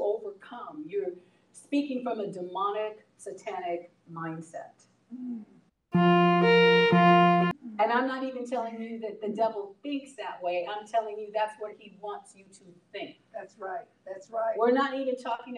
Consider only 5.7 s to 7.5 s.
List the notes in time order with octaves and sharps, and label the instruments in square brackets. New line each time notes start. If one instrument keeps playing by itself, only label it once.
[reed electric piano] F3 [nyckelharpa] F4
[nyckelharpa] A#4
[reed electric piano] F3 [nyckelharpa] F4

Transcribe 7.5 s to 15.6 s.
And I'm not even telling you that the devil thinks that way. I'm telling you that's what he wants you to think. That's right, that's right. We're not even talking